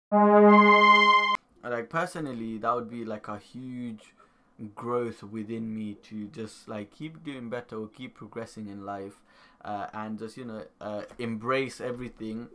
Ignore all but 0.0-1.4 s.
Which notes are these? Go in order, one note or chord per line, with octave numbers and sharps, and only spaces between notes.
G#3
C6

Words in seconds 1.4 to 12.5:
like personally that would be like a huge growth within me to just like keep doing better or keep progressing in life uh, and just you know uh, embrace everything